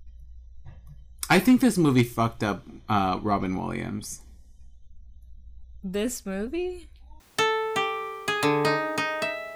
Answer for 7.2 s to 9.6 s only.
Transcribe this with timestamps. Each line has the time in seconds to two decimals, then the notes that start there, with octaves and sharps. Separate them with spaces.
7.38 A4
7.76 G4
8.28 G#4
8.43 D3
8.65 D#4
8.98 D#4
9.22 E5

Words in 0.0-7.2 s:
I think this movie fucked up uh, Robin Williams. This movie?